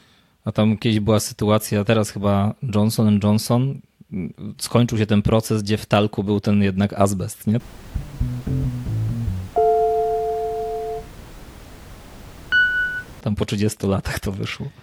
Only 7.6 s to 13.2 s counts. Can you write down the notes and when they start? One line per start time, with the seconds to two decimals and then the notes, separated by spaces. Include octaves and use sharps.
7.95 D3
8.20 B2
8.47 F1
8.62 B2
8.86 A1
9.08 A#2
9.26 F#2
9.56 A4 F5
12.52 F#6